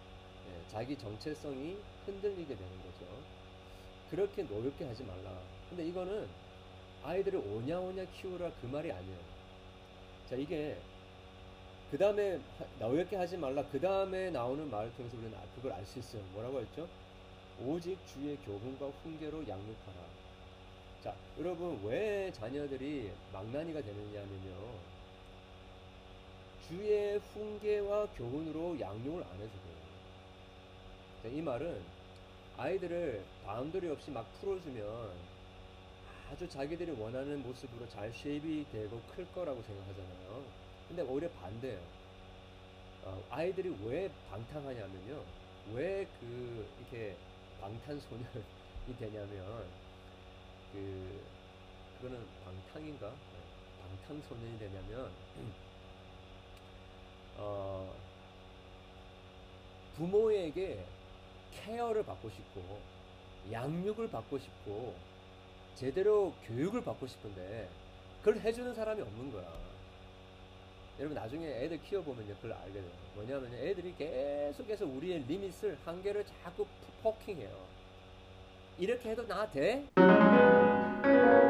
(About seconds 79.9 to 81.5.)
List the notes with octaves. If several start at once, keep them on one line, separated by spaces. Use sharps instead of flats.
F#3
G#3
G#3
B3
C#4
B3
A#3
C#4